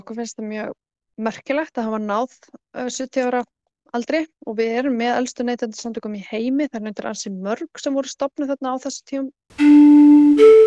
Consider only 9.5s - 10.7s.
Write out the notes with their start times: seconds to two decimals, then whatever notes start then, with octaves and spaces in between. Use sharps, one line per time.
9.59 D4
10.38 A4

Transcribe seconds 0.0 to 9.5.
Okkur finnst það mjög merkilegt að hafa náð uh, 70 ára aldri og við erum með elstu neytendasamtökum í heimi. Það er nefndir ansi mörg sem voru stopnið þarna á, þessu tíum,